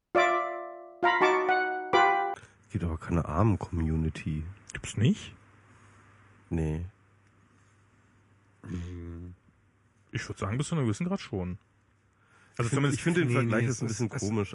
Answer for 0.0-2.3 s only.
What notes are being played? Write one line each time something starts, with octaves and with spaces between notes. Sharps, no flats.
F4 D5 E5 D6
F4 F5 A#5 B5
D#4 F#4 A5 C#6 D6
F#5
F4 G4 B4 B5 D6